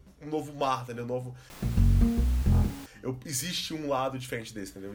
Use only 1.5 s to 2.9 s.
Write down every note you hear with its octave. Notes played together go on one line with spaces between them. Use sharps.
A#1
F#1
A#3
B1
E1
C#4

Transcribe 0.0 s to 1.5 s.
um novo mar, entendeu? Um novo,